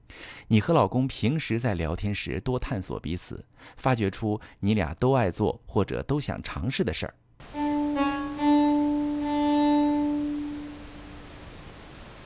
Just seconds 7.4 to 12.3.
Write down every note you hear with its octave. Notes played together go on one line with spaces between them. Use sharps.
D4
C#4
D4
D4